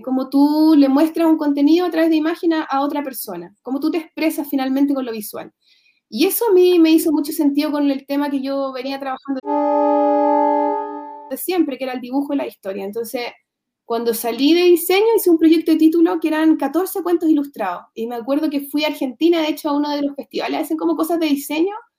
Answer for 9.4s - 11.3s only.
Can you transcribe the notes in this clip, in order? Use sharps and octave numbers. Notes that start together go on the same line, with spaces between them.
D4 G#4